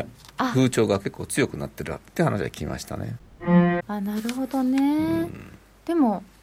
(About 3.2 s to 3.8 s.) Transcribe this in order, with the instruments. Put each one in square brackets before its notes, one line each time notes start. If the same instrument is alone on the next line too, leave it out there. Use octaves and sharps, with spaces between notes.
[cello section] F3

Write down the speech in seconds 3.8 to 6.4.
あなるほどね、うん、でも